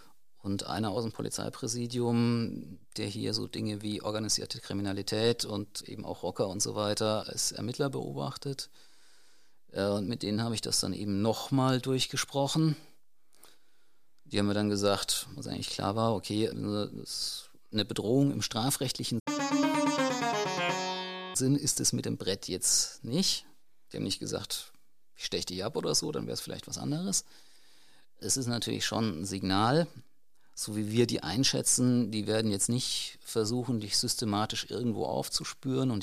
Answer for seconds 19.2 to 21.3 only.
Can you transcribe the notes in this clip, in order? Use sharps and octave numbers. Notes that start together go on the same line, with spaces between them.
D4
C#4
D4
D#4
D4
D4
C4
B3
A#3
G#3
F#3
F3
F#3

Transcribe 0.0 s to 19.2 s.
und einer aus dem Polizeipräsidium, der hier so Dinge wie organisierte Kriminalität und eben auch Rocker und so weiter als Ermittler beobachtet. Äh, und mit denen habe ich das dann eben nochmal durchgesprochen. Die haben mir dann gesagt, was eigentlich klar war, okay, das eine Bedrohung im strafrechtlichen